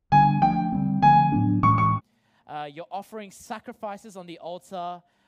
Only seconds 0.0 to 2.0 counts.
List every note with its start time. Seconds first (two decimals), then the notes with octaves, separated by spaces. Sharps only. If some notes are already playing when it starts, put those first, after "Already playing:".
0.12 D3 G3 B3 D4 G#5
0.42 F3 A3 D4 G5
0.72 D3 G3 C4
1.02 D3 F3 A3 C4 G#5
1.32 A2 F#3 B3 D4
1.63 A2 E3 G#3 C#4 C#6
1.78 C#6